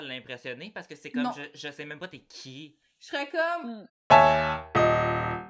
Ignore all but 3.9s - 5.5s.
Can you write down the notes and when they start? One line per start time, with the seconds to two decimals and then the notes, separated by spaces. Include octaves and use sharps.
4.10 D#2 C#5 E5 G#5 A5
4.75 D#1 D#5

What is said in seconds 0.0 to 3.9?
l'impressionner parce que c'est comme je, je sais même pas t'es qui. Je serais comme, Mm.